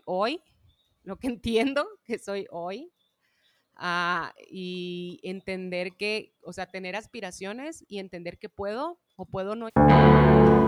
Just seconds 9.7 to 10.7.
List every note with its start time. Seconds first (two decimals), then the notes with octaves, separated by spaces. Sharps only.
9.76 D2
9.89 F#2 A3 B3 F4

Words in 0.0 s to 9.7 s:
hoy, lo que entiendo que soy hoy, ah, y entender que, o sea, tener aspiraciones y entender que puedo o puedo no